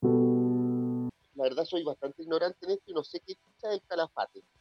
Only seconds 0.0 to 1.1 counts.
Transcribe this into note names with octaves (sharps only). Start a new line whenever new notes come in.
B2 G3 B3 F#4 A4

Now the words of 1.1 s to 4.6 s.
la verdad, soy bastante ignorante en esto y no sé qué es el calafate.